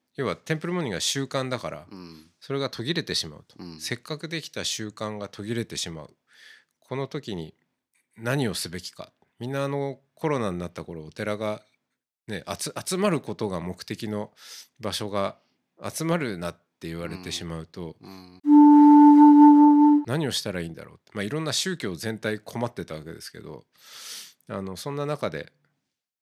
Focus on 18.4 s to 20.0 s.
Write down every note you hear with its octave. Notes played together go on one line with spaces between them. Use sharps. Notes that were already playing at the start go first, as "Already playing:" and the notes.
D4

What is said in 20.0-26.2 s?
何をしたらいいんだろうって、まあ、いろんな宗教全体困ってたわけですけどあのそんな中で